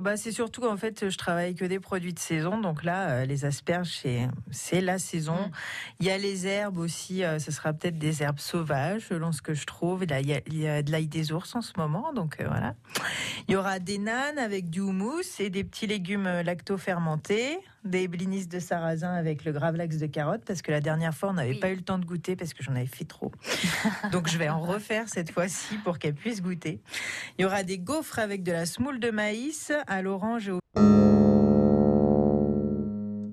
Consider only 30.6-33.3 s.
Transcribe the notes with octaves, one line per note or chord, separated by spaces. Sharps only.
D2 G#2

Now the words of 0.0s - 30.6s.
Bah, c'est surtout en fait, je travaille que des produits de saison. Donc là, euh, les asperges, c'est c'est la saison. Mm. Il y a les herbes aussi. euh, ce sera peut-être des herbes sauvages, selon ce que je trouve. Là, il y a, il y a de l'ail des ours en ce moment, donc euh, voilà. Il y aura des nanes avec du houmous et des petits légumes lacto-fermentés, des blinis de sarrasin avec le gravlax de carottes, parce que la dernière fois, on n'avait Oui. pas eu le temps de goûter parce que j'en avais fait trop. donc je vais en refaire cette fois-ci pour qu'elle puisse goûter. Il y aura des gaufres avec de la semoule de maïs à l'orange et au